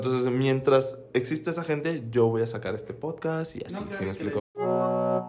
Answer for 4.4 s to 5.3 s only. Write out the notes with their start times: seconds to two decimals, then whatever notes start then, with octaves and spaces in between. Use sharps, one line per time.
4.57 B2 F#3 G#4
4.80 F#4